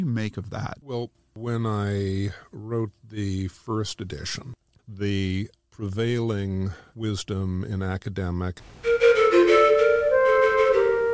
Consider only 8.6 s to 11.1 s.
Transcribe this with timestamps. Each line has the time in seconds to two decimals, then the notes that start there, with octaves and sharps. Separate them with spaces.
8.84 A#4
9.00 A#4 C5
9.15 A4 A#4
9.31 F4 C5
9.47 A4 D5
9.79 A#4
9.99 D5
10.10 C5
10.26 A4
10.42 A4
10.57 A4
10.68 C5
10.73 G4 A#4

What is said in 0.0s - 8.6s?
make of that? Well, when I wrote the first edition, the prevailing wisdom in academic